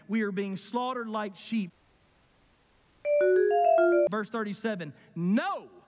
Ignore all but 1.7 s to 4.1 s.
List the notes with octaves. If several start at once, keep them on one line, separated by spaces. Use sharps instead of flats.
D5
F#4
G#4
F5
E5
F4
D5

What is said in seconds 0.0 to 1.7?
We are being slaughtered like sheep.